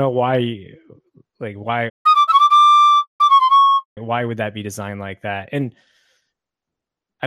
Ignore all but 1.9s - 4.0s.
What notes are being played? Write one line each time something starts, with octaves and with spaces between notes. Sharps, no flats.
D#6
D6
E6
C#6
D6
D6
D6
C#6
C6
C#6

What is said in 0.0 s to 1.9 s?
know why like why